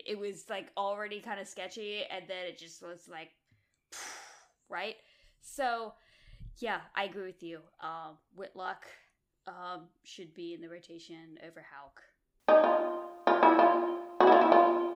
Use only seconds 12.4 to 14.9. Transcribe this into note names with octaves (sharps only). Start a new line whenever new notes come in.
D#4
F4
F4
E4
F4
F#4
E4
F4
E4
F4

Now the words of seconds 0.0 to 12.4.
it was like already kind of sketchy and then it just was like right so yeah i agree with you um, whitlock um, should be in the rotation over Houck.